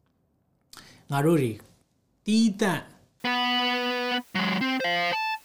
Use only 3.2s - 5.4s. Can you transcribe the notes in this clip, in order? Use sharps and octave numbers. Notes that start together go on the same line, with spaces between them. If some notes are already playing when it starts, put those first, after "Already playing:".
B3 B4
F#3 G#3
C4
C5 F5
A5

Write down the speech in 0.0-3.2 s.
ငါတို့တွေတီးတန့်